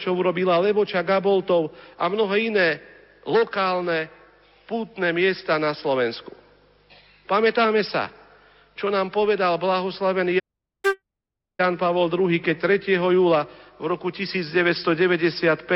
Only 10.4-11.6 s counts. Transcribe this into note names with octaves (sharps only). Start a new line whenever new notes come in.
G4